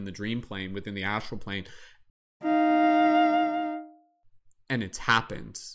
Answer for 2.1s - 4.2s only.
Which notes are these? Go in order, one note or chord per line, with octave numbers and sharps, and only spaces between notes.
D#4 F5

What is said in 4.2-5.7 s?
and it's happened